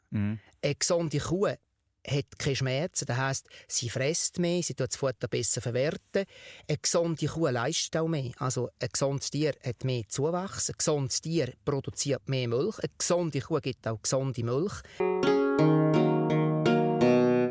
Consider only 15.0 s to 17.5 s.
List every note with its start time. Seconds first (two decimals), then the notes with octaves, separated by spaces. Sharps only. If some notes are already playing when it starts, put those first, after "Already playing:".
Already playing: F#3 G#4
15.23 C#4 G#4
15.59 D#3
15.94 F#3 A#3
16.30 D#3
16.66 F#3 A#3
17.01 B2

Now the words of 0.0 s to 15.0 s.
Mhm. Eine gesunde Kuh hat keine Schmerzen. Das heisst, sie frisst mehr, sie tut das Futter besser verwerten. Eine gesunde Kuh leistet auch mehr. Also, ein gesundes Tier hat mehr Zuwachs. Ein gesundes Tier produziert mehr Milch. Eine gesunde Kuh gibt auch gesunde Milch.